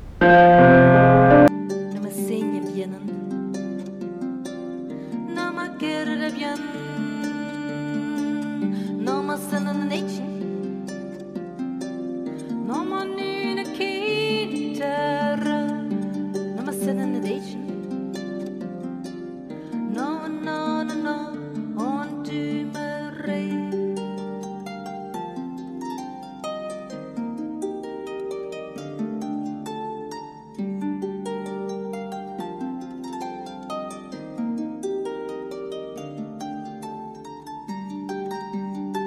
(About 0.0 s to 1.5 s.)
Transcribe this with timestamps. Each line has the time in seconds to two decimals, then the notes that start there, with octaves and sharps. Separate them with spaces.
0.21 F3
0.58 C3
0.94 G#3
1.30 D4